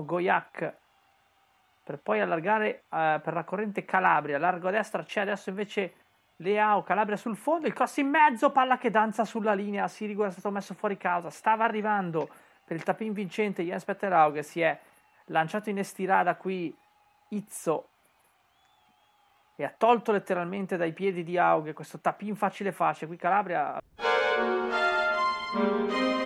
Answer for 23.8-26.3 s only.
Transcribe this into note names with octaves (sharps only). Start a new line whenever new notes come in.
A4 A#4 C5 D5 F#5 G#5
A#3 F#4
D#5 F5 A5
C6
G3 G#3 A#3
C4 D#5 C6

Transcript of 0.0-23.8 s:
Goyak per poi allargare uh, per la corrente Calabria, largo a destra c'è adesso invece Leao, Calabria sul fondo, il cross in mezzo, palla che danza sulla linea, Sirigu è stato messo fuori causa, stava arrivando per il tapin vincente Jens Petterau che si è lanciato in estirada qui Izzo e ha tolto letteralmente dai piedi di Aughe questo tapin facile facile, qui Calabria ha